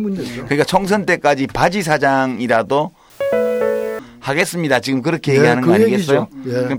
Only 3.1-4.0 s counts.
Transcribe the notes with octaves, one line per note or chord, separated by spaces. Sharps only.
C#5
A3 B4 E5
A4 C#5